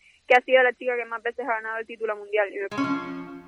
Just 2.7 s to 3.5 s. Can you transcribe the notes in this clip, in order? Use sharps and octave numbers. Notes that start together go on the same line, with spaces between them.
G#3
C#4
F3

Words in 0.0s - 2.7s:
que ha sido la chica que más veces ha ganado el título mundial y me